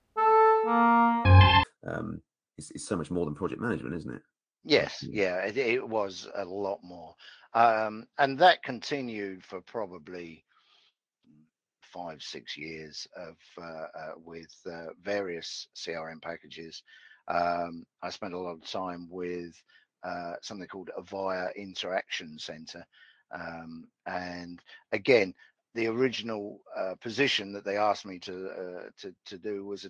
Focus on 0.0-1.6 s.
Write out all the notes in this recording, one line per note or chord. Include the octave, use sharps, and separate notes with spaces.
A4
A#3
F#2 C5 G#5
A5 C6